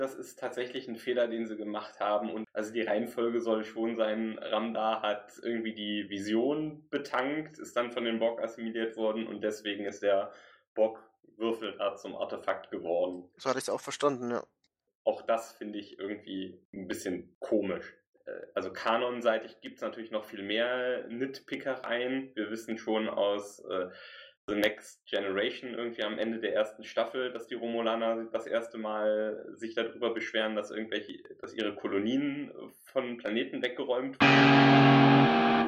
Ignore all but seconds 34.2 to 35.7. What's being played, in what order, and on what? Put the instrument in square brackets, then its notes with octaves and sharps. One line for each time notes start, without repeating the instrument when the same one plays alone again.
[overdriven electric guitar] C#3 [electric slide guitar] A#3 E4 G4